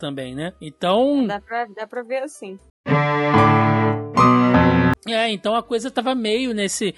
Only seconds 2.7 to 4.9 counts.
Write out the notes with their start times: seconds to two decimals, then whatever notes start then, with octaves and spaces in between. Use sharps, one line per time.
2.88 D3
3.34 A2 D6
4.17 B2 F#3 C6 D6 D#6
4.54 F2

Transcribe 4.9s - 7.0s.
É, então a coisa tava meio nesse.